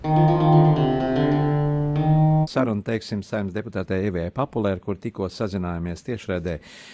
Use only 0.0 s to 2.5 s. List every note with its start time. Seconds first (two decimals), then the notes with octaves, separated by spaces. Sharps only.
0.04 D#3
0.16 F3
0.28 F3
0.40 D#3
0.52 D3
0.65 D3
0.76 C3
1.00 C3
1.16 D3
1.32 D3
1.96 D#3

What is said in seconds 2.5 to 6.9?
sarunu, teiksim, saimnes deputātei Evijai Papulēr, kur tikko sazinājāmies tiešraidē